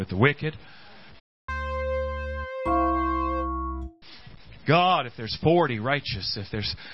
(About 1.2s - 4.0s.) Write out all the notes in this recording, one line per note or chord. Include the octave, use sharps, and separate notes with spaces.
D2 C5
C2 E4 F5 C#6